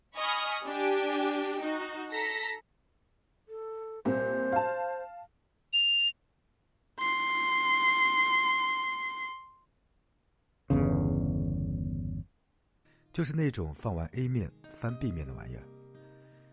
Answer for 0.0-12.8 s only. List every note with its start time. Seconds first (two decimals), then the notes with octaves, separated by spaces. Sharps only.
0.16 D#5 G#5 B5 C#6 D#6 F6
0.65 D4 G4 G5 G#5
1.61 D#4 F#4
2.10 A4 A#5 A#6 B6
3.49 A4
4.05 C2 A#2 C5
4.52 F5 A5
5.73 F7
6.99 C6 C7
10.70 G1 E2 C#3